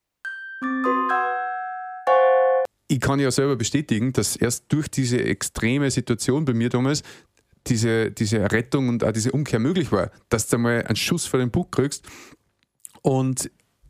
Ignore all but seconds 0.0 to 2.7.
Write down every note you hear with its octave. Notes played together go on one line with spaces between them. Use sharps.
G6
C4 D6 A6
F#4 B4 C6 D#6
F#5 E6 G6 G#6
C5 F5 F#5 G#5 C#6 A6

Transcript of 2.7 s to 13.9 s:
ich kann ja selber bestätigen, dass erst durch diese extreme Situation bei mir damals diese, diese Rettung und auch diese Umkehr möglich war, dass du einmal einen Schuss vor den Bug kriegst. Und